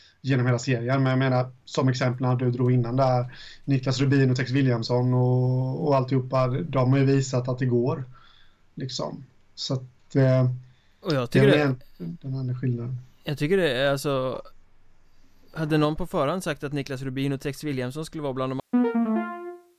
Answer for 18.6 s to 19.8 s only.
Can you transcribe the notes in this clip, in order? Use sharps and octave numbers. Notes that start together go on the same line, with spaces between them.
B3
A#4
A#3
A3
F4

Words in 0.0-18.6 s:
genom hela serien. Men jag menar, som exempel när du drog innan där, Niklas Rubin och Tex Williamson och, och alltihopa, de har ju visat att det går. Liksom. Så att eh, och jag tycker det är den andra skillnaden. Jag tycker det är alltså hade någon på förhand sagt att Niklas Rubin och Tex Williamson skulle vara bland de